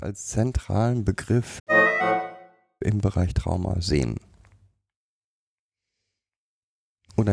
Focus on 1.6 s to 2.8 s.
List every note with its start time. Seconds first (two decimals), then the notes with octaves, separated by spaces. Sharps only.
1.69 A2 F3 A3 D#5
1.85 E5
2.00 A2 F3 A3 F#5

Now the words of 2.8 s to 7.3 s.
im Bereich Trauma sehen. Oder